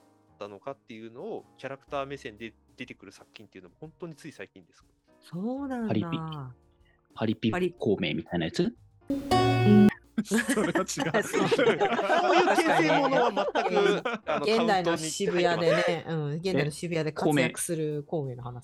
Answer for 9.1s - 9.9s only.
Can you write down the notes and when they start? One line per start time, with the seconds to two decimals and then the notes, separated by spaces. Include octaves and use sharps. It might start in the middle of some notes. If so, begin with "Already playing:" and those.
Already playing: C#4
9.31 A#2 F#4
9.66 G#3